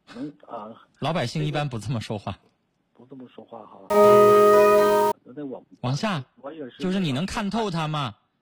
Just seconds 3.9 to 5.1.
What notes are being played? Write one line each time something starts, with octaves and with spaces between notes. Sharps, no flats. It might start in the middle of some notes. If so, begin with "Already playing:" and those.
Already playing: G#3 D#4 D#5
B2
B2
B4
D#4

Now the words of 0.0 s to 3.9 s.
能啊，老百姓一般不这么说话。不这么说话哈。